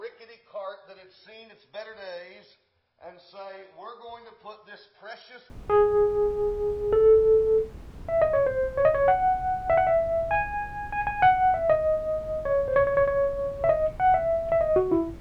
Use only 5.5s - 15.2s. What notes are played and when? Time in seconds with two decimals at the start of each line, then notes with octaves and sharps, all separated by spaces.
5.70 G#4
6.93 A4
8.09 E5
8.22 D#5
8.33 C#5
8.46 C5
8.77 C#5
8.85 D#5
8.95 C#5
9.08 F#5
9.70 E5
9.77 F#5
9.87 E5
10.31 G#5
10.92 G#5
11.07 G#5
11.22 F#5
11.54 E5
11.70 D#5
12.45 C#5
12.68 C5
12.76 C#5
12.87 C#5
12.97 C#5
13.07 C#5
13.64 E5
13.69 D#5
14.00 F#5
14.14 E5
14.52 E5
14.61 D#5
14.76 F#4
14.91 E4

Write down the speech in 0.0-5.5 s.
rickety cart that had seen its better days and say, we're going to put this precious